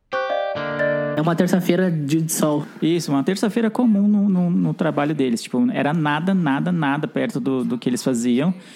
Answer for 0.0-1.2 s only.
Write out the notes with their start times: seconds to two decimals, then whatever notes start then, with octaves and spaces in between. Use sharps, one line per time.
0.13 G4 C5 C#6 F#6
0.29 D5 D#5 F5
0.56 D3 A#3
0.79 D5 D#5 A6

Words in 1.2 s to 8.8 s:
É uma terça-feira de sol. Isso, uma terça-feira comum no, no, no trabalho deles. Tipo, era nada, nada, nada perto do, do que eles faziam.